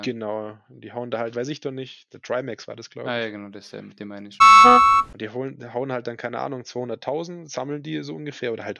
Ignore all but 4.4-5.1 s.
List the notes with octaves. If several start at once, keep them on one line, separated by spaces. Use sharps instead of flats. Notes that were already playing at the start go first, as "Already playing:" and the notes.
Already playing: C#6 E6
B3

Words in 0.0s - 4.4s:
Genau. Die hauen da halt, weiß ich doch nicht, der Trimax war das, glaube ich. Ah ja, genau, das ist der, mit dem meine ich.